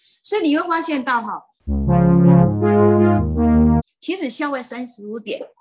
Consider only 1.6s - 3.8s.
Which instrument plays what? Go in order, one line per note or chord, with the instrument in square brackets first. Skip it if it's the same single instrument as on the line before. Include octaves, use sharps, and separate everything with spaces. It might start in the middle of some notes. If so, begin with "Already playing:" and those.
[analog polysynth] C#2
C#3 F3
C#2
C#3 F3
G#2
G#3 F4
G#2
G#3 F4
D#2
D#3 A#3
D#2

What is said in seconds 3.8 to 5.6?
其实消费三十五点